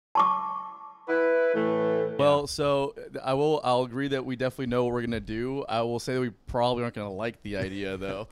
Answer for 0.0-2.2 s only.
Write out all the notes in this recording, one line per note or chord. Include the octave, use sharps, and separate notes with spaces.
A5 C#6 D6
E4 B4
A2 E3 A3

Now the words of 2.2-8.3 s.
Well, so uh, I will. I'll agree that we definitely know what we're gonna do. I will say that we probably aren't gonna like the idea though.